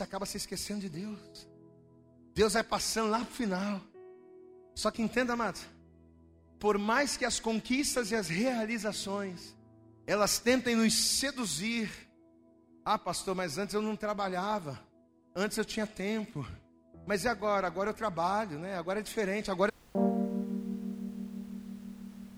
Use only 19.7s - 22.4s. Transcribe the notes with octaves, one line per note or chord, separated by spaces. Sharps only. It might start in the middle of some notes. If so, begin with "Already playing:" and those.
G3 A#3